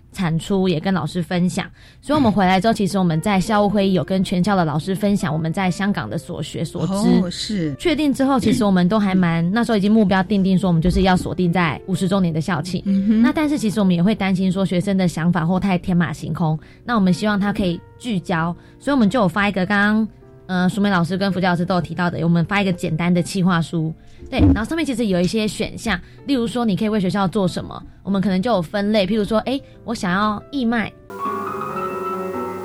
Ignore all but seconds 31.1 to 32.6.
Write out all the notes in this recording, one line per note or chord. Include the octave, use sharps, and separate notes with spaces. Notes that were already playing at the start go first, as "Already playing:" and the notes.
Already playing: G2
C#6
G#3 D6
D2 D#6
D#6
F#3
E6
G2
F#3
E2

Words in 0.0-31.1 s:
产出，也跟老师分享。所以我们回来之后，其实我们在校务会议有跟全校的老师分享我们在香港的所学所知。哦，是确定之后，其实我们都还蛮那时候已经目标定定说，我们就是要锁定在五十周年的校庆。那但是其实我们也会担心说学生的想法或太天马行空，那我们希望他可以聚焦，所以我们就有发一个刚刚呃淑梅老师跟福教老师都有提到的，我们发一个简单的企划书，对，然后上面其实有一些选项，例如说你可以为学校做什么，我们可能就有分类，譬如说，哎，我想要义卖。